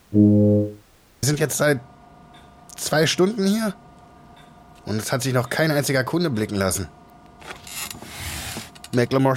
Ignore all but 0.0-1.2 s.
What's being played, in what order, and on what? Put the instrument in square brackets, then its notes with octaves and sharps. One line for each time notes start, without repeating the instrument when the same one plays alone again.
[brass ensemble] G#2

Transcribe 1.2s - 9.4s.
sind jetzt seit zwei Stunden hier und es hat sich noch kein einziger Kunde blicken lassen. McLemore